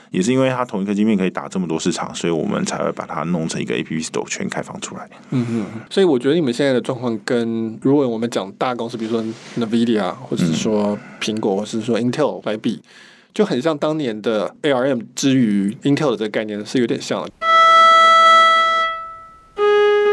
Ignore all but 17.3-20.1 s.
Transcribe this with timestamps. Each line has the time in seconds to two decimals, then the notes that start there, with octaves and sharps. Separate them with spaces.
17.45 E5
19.59 G#4